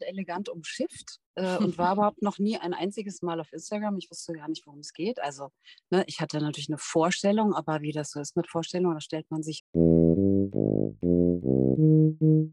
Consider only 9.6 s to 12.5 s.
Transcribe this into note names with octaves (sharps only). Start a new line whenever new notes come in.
E2
G2
G#1
F2
C2
D#3
D#3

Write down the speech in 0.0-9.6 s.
elegant umschifft äh, und war überhaupt noch nie ein einziges Mal auf Instagram. Ich wusste gar nicht, worum es geht. Also ne, ich hatte natürlich eine Vorstellung, aber wie das so ist mit Vorstellungen, da stellt man sich